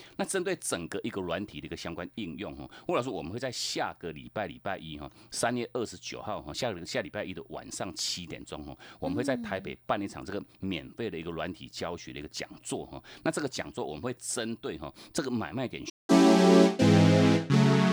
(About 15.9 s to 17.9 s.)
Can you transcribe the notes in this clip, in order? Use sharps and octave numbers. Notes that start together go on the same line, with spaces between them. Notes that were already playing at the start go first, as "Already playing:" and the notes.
F#3 A3 C#4 E4 G4
G#2 E3 G#3 C4
C#3 F#3 A3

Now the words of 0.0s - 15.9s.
那针对整个一个软体的一个相关应用哈，吴老师我们会在下个礼拜礼拜一哈，三月二十九号哈，下个下礼拜一的晚上七点钟哈，我们会在台北办一场这个免费的一个软体教学的一个讲座哈。那这个讲座我们会针对哈这个买卖点。